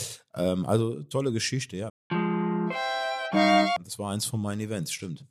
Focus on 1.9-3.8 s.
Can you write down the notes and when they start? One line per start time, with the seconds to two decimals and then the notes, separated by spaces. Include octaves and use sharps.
2.11 F3 G#3
2.70 C5 E5 G5
3.33 F#2 G3 D#4 F5 C#6